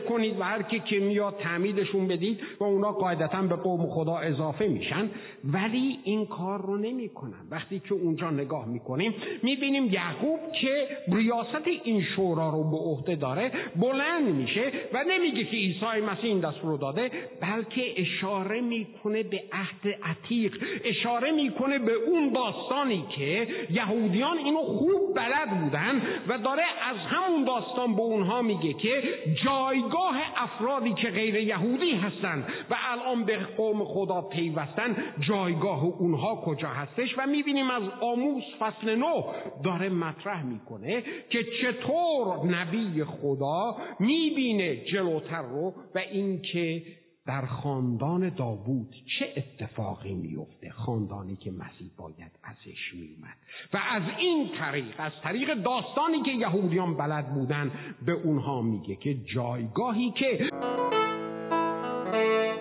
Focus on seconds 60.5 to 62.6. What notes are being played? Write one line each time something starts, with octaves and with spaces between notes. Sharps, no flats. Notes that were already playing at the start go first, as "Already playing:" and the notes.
Already playing: F#2 C#3 E3
B3
B4
A2 E3 A4
E4
B3
F#3
F#2 E3 A3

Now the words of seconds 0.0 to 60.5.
کنید و هر کی که میاد تعمیدشون بدید و اونا قاعدتا به قوم خدا اضافه میشن. ولی این کار رو نمی‌کنن. وقتی که اونجا نگاه می‌کنیم می‌بینیم یعقوب که ریاست این شورا رو به عهده داره بلند میشه و نمیگه که عیسی مسیح این دستور رو داده بلکه اشاره می‌کنه به عهد عتیق. اشاره می‌کنه به اون داستانی که یهودیان اینو خوب بلد بودن و داره از همون داستان به اونها میگه که جایگاه افرادی که غیر یهودی هستن و الان به قوم خدا پیوستن جایگاه اونها کجا هستش؟ و می‌بینیم از آموز فصل نو داره مطرح می‌کنه که چطور نبی خدا می‌بینه جلوتر رو و اینکه در خاندان داوود چه اتفاقی میفته خاندانی که مسیح باید ازش میومد و از این طریق از طریق داستانی که یهودیان بلد بودن به اونها میگه که جایگاهی که